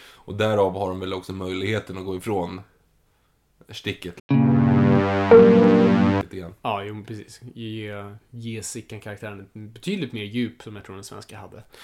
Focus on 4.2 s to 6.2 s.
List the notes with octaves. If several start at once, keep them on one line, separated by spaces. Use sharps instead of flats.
G2 A#2 C#3
F#2 A#2 A#4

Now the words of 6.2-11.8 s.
lite grann. Ja, jo, precis. Ge, ge Sickan-karaktären betydligt mer djup som jag tror den svenska hade.